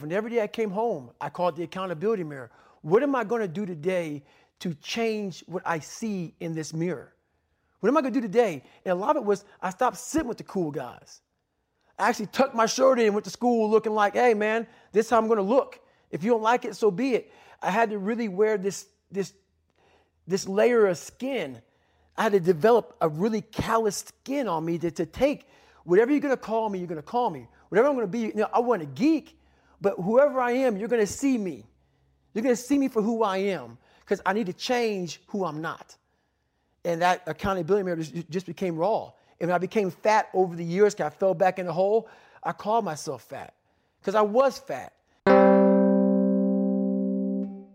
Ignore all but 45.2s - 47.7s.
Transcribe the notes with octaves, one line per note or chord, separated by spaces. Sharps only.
G3 C4